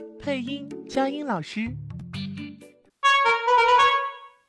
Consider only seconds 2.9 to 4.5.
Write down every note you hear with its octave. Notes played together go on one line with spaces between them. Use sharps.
C#5
A#4
B4
A#4
B4
C#5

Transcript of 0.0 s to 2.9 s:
配音佳音老师。